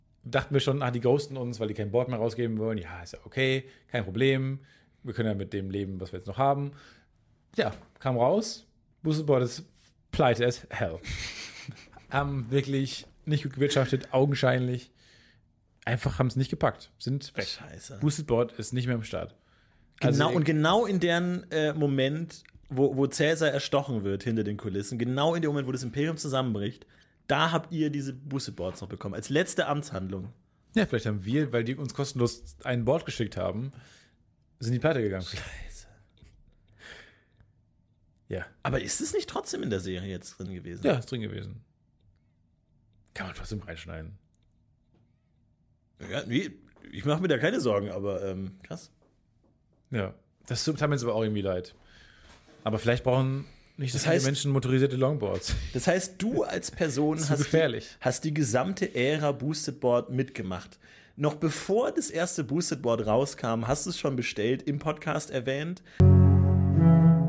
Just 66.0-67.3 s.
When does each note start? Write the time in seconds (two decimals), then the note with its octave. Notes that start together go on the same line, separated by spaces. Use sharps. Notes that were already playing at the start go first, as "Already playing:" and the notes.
Already playing: F#2 C#3 F#3
66.75 E3